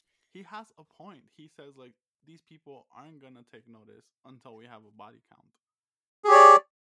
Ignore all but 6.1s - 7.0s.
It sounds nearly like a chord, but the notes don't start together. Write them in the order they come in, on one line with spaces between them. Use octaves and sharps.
G#4 G4 C#5 D5